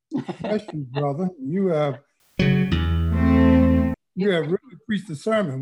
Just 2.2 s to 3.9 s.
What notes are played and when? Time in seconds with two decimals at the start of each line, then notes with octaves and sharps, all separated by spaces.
2.39 C#3 F#3
2.71 E2
3.10 A3 C4